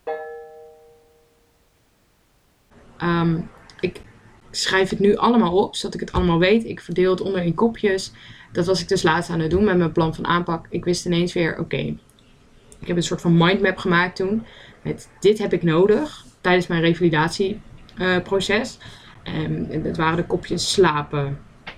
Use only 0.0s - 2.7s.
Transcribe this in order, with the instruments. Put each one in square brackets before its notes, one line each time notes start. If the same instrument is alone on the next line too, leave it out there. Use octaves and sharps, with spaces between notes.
[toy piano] A#4 D#5 G5 E6